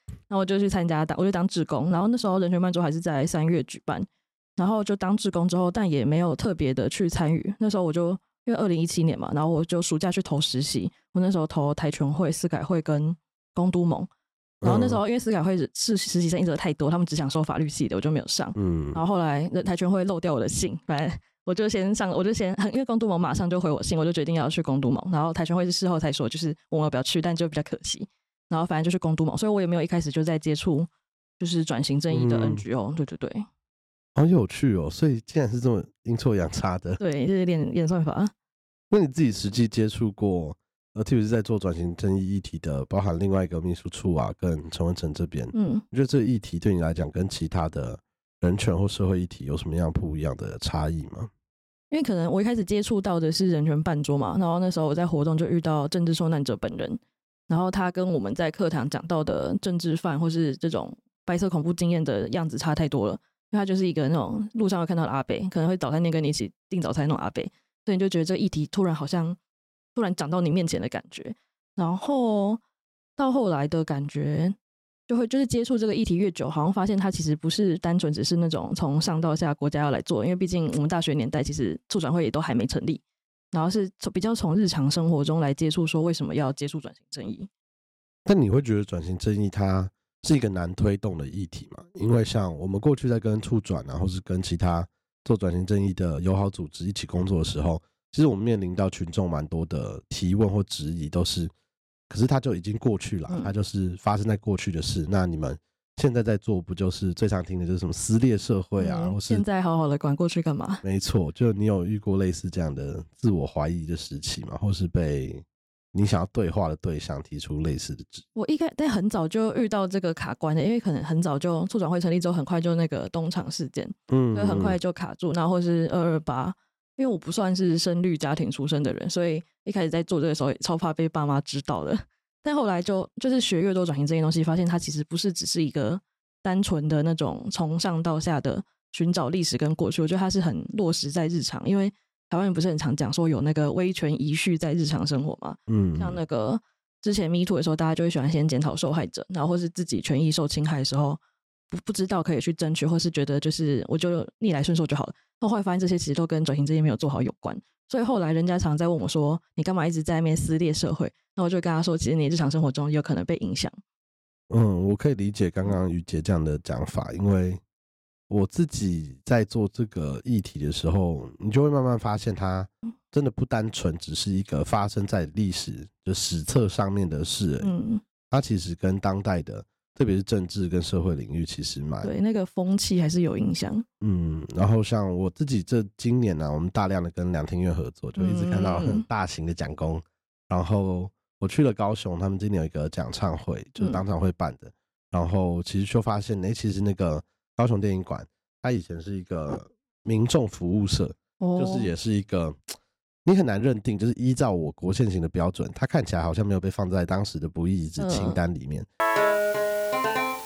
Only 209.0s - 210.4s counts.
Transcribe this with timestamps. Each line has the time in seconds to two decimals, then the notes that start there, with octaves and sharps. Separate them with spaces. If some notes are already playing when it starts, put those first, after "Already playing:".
Already playing: E4 A4 C#5 E5
209.16 G#3
209.54 G#3
209.92 C4
210.04 A3
210.15 C4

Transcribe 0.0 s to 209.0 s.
然后我就去参加当，我就当志工。然后那时候人权办桌还是在三月举办，然后就当志工之后，但也没有特别的去参与。那时候我就因为二零一七年嘛，然后我就暑假去投实习。我那时候投台全会、司改会跟公都盟。然后那时候因为司改会是实习生一直太多，他们只想收法律系的，我就没有上。嗯。然后后来台全会漏掉我的信，反正我就先上，我就先因为公都盟马上就回我信，我就决定要去公都盟。然后台全会是事后才说，就是我要不要去，但就比较可惜。然后反正就是公都盟，所以我也没有一开始就在接触，就是转型正义的 NGO。对对对，好有趣哦！所以竟然是这么阴错阳差的，对，就是练演算法。那你自己实际接触过，呃，特别是在做转型正义议题的，包含另外一个秘书处啊，跟陈文成这边，嗯，你觉得这个议题对你来讲，跟其他的人权或社会议题有什么样不一样的差异吗？因为可能我一开始接触到的是人权办桌嘛，然后那时候我在活动就遇到政治受难者本人。然后他跟我们在课堂讲到的政治犯或是这种白色恐怖经验的样子差太多了，因为他就是一个那种路上会看到的阿北，可能会早餐店跟你一起订早餐那种阿北，所以你就觉得这个议题突然好像突然长到你面前的感觉。然后到后来的感觉，就会就是接触这个议题越久，好像发现它其实不是单纯只是那种从上到下国家要来做，因为毕竟我们大学年代其实促转会也都还没成立。然后是从比较从日常生活中来接触，说为什么要接触转型正义？但你会觉得转型正义它是一个难推动的议题嘛？因为像我们过去在跟促转啊，或是跟其他做转型正义的友好组织一起工作的时候，其实我们面临到群众蛮多的提问或质疑，都是，可是它就已经过去了，它就是发生在过去的事。那你们？现在在做不就是最常听的就是什么撕裂社会啊？或是现在好好的管过去干嘛？没错，就你有遇过类似这样的自我怀疑的时期嘛？或是被你想要对话的对象提出类似的质？我一开在很早就遇到这个卡关的，因为可能很早就促转会成立之后，很快就那个东厂事件，嗯，就很快就卡住。然后或是二二八，因为我不算是深绿家庭出身的人，所以一开始在做这个时候，超怕被爸妈知道的。但后来就就是学越多转型这些东西，发现它其实不是只是一个单纯的那种从上到下的寻找历史跟过去，我觉得它是很落实在日常。因为台湾人不是很常讲说有那个威权遗绪在日常生活嘛，嗯，像那个 之前 Me Too 的时候，大家就会喜欢先检讨受害者，然后或是自己权益受侵害的时候，不不知道可以去争取，或是觉得就是我就逆来顺受就好了。那后来发现这些其实都跟转型这些没有做好有关。所以后来人家常在问我说：“你干嘛一直在那边撕裂社会？”那我就跟他说：“其实你日常生活中有可能被影响。”嗯，我可以理解刚刚于杰这样的讲法，因为我自己在做这个议题的时候，你就会慢慢发现，它真的不单纯只是一个发生在历史的史册上面的事。嗯，它其实跟当代的。特别是政治跟社会领域，其实蛮对那个风气还是有影响。嗯，然后像我自己这今年呢，我们大量的跟两厅院合作，就一直看到很大型的讲功。然后我去了高雄，他们今年有一个讲唱会，就是当场会办的。然后其实就发现，哎，其实那个高雄电影馆，它以前是一个民众服务社，就是也是一个你很难认定，就是依照我国现行的标准，它看起来好像没有被放在当时的不义之清单里面。